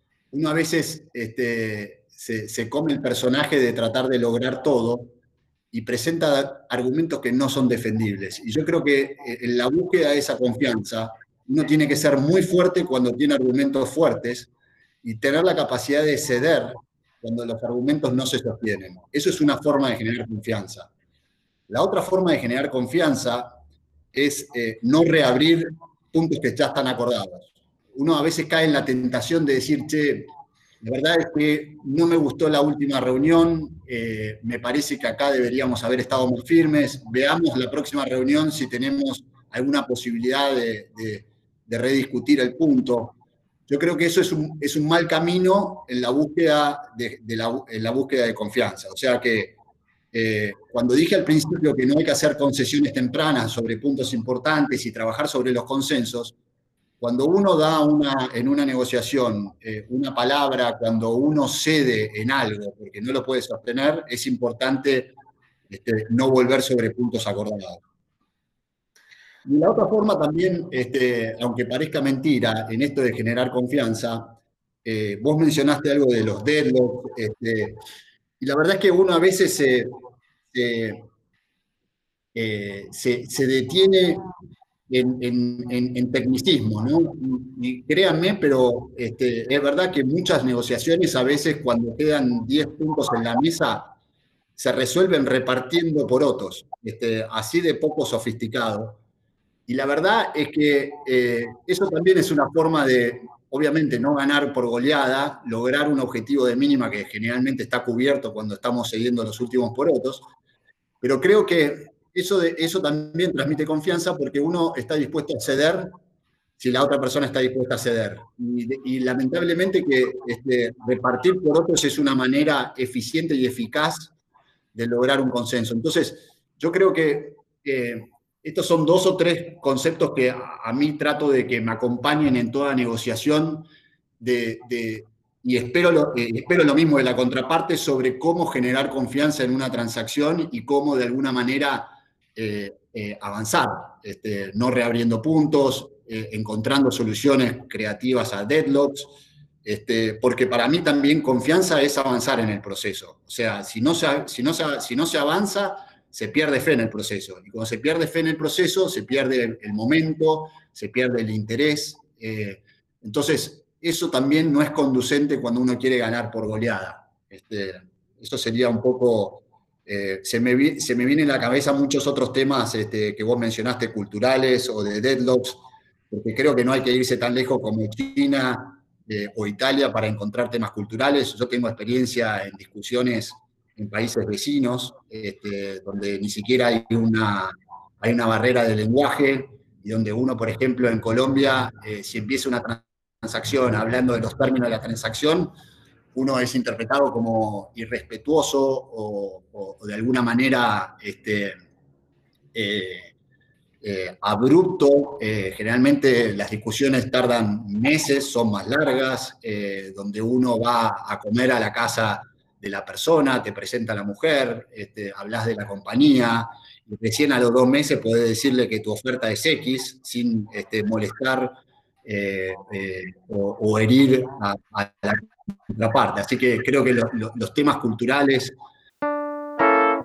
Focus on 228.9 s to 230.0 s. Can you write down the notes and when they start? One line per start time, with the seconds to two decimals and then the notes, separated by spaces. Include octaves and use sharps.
229.02 D4
229.59 A#3 C#4 E4 A4 A#5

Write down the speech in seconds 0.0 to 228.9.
uno a veces este, se, come el personaje de tratar de lograr todo y presenta argumentos que no son defendibles. Y yo creo que eh, en la búsqueda de esa confianza, uno tiene que ser muy fuerte cuando tiene argumentos fuertes y tener la capacidad de ceder cuando los argumentos no se sostienen. Eso es una forma de generar confianza. La otra forma de generar confianza es eh, no reabrir puntos que ya están acordados uno a veces cae en la tentación de decir, che, la verdad es que no me gustó la última reunión, eh, me parece que acá deberíamos haber estado muy firmes, veamos la próxima reunión si tenemos alguna posibilidad de, rediscutir el punto. Yo creo que eso es un, es un mal camino en la búsqueda de, la, en la búsqueda de confianza. O sea que eh, cuando dije al principio que no hay que hacer concesiones tempranas sobre puntos importantes y trabajar sobre los consensos, cuando uno da una, en una negociación eh, una palabra, cuando uno cede en algo porque no lo puede sostener, es importante este, no volver sobre puntos acordados. Y la otra forma también, este, aunque parezca mentira, en esto de generar confianza, eh, vos mencionaste algo de los deadlocks, este, y la verdad es que uno a veces se, se, eh, se detiene en, tecnicismo, ¿no? Y créanme, pero este, es verdad que muchas negociaciones a veces cuando quedan 10 puntos en la mesa se resuelven repartiendo por otros, este, así de poco sofisticado. Y la verdad es que eh, eso también es una forma de, obviamente, no ganar por goleada, lograr un objetivo de mínima que generalmente está cubierto cuando estamos siguiendo los últimos por otros, pero creo que eso, eso también transmite confianza porque uno está dispuesto a ceder si la otra persona está dispuesta a ceder. Y, lamentablemente que este, repartir por otros es una manera eficiente y eficaz de lograr un consenso. Entonces, yo creo que estos son dos o tres conceptos que a, mí trato de que me acompañen en toda negociación y espero lo, eh, espero lo mismo de la contraparte sobre cómo generar confianza en una transacción y cómo de alguna manera eh, eh, avanzar, este, no reabriendo puntos, encontrando soluciones creativas a deadlocks, este, porque para mí también confianza es avanzar en el proceso. O sea, si no, se, si, no si no se avanza, se pierde fe en el proceso. Y cuando se pierde fe en el proceso, se pierde el, momento, se pierde el interés. entonces, eso también no es conducente cuando uno quiere ganar por goleada. Este, eso sería un poco eh, se, me, se, me, vienen a la cabeza muchos otros temas este, que vos mencionaste, culturales o de deadlocks, porque creo que no hay que irse tan lejos como China eh, o Italia para encontrar temas culturales. Yo tengo experiencia en discusiones en países vecinos, este, donde ni siquiera hay una, hay una barrera de lenguaje, y donde uno, por ejemplo, en Colombia, eh, si empieza una transacción hablando de los términos de la transacción, uno es interpretado como irrespetuoso o, de alguna manera este, eh, eh, abrupto. Generalmente las discusiones tardan meses, son más largas, donde uno va a comer a la casa la persona, te presenta a la mujer, este, hablas de la compañía, y recién a los dos meses podés decirle que tu oferta es X sin este, molestar eh, eh, o, herir a, la contraparte. Así que creo que los temas culturales,